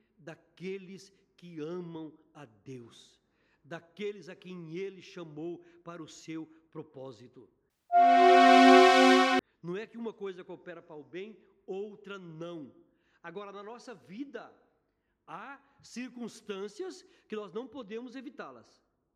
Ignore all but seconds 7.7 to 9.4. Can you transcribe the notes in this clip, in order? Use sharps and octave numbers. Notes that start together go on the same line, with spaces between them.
C4 F#4 F5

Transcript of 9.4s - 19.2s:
Não é que uma coisa coopera para o bem, outra não. Agora, na nossa vida, há circunstâncias que nós não podemos evitá-las.